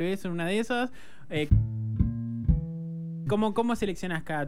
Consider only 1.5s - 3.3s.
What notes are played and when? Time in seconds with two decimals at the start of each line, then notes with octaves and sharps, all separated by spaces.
1.51 A2
1.99 A#2
2.48 E3